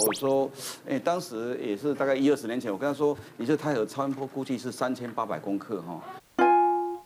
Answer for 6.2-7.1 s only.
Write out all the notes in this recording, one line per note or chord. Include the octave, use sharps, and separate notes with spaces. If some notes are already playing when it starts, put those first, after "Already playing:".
F4 G#5